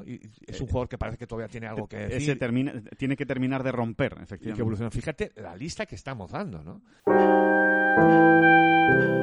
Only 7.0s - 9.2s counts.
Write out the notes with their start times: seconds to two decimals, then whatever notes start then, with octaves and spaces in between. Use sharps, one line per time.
7.07 G3 D#4 F#4 C5 G5
7.97 E3 A3 E4 B4
8.42 G5
8.88 C3 E3 G3 C4